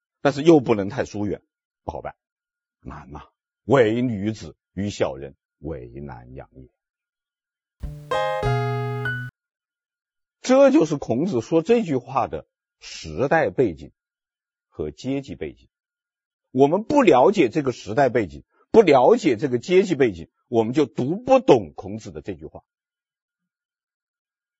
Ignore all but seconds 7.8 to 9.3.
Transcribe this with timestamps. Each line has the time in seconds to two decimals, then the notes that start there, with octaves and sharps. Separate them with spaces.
7.83 D3
8.11 C5 D#5 G#5
8.43 B2 B3 G#4 F5
9.05 F#6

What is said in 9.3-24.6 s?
这就是孔子说这句话的时代背景和阶级背景。我们不了解这个时代背景，不了解这个阶级背景，我们就读不懂孔子的这句话。